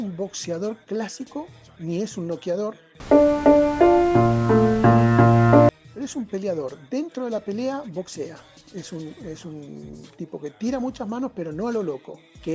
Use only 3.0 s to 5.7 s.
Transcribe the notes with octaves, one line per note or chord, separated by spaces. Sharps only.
D4
D4
F4
A#2
A3
A#2
A#2
D4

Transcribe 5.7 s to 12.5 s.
pero es un peleador. Dentro de la pelea boxea. Es un, es un tipo que tira muchas manos, pero no a lo loco, que